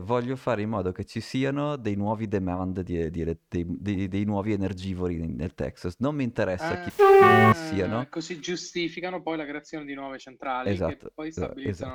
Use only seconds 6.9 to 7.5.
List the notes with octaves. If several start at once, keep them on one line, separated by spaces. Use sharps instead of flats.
G#4
G4
A2 F#4